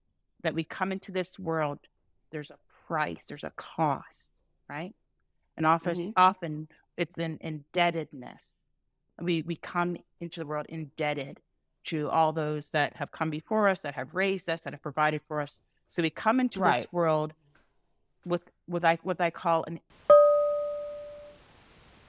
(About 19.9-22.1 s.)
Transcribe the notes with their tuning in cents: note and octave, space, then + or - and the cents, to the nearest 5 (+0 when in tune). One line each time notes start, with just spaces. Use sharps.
D5 +0 D#6 +10